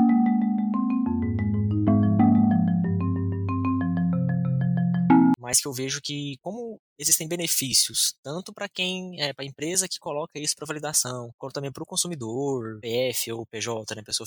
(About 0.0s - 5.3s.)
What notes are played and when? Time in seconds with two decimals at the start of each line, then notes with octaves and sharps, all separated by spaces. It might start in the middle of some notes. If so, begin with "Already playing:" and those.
Already playing: A#3
0.09 G#3
0.26 G#3
0.41 G#3
0.58 G#3
0.74 C4
0.90 C4
1.06 F2
1.22 G#2
1.39 G#3
1.54 G#2
1.71 D#4
1.87 G#2 G#3
2.03 F3
2.19 G#3 A#3
2.35 G#3
2.51 F3
2.68 F3
2.84 G2
3.01 C4
3.16 G2
3.32 G2
3.49 C4
3.65 C4
3.81 F3
3.97 F3
4.13 C3
4.29 F3
4.45 C3
4.62 F3
4.77 F3
4.94 F3
5.10 A#3 C4